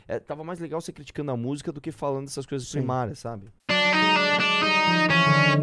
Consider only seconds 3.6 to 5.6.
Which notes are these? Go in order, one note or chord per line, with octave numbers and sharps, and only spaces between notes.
F#3 D4
D#4
G#3
D4
G#3
D4
G3 D#4
F3
E3 C#4
D3
D#3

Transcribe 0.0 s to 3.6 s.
É, tava mais legal você criticando a música do que falando essas coisas Sim. primárias, sabe?